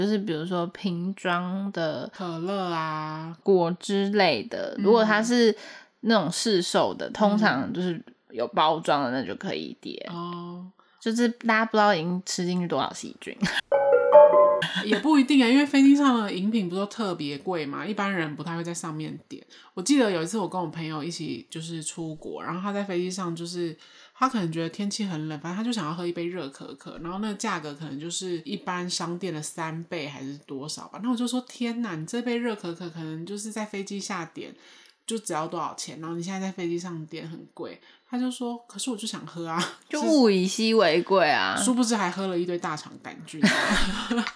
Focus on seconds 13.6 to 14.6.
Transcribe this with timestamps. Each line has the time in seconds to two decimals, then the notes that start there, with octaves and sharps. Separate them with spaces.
13.72 C#5 G#5
13.92 B4
14.12 D5 A5 C#6
14.33 F#4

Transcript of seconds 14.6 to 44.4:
也不一定啊。因为飞机上的饮品不都特别贵嘛，一般人不太会在上面点。我记得有一次我跟我朋友一起就是出国，然后他在飞机上就是。他可能觉得天气很冷，反正他就想要喝一杯热可可，然后那个价格可能就是一般商店的三倍还是多少吧。那我就说天哪，你这杯热可可可能就是在飞机下点就只要多少钱，然后你现在在飞机上点很贵。他就说，可是我就想喝啊， 就物以稀为贵啊，殊不知还喝了一堆大肠杆菌，